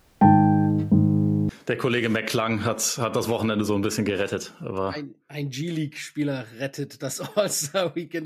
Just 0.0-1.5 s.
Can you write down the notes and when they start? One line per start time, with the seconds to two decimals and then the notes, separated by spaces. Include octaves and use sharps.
0.21 G#2 D#3 G#3 G5 A5
0.92 G#2 D#3 G#3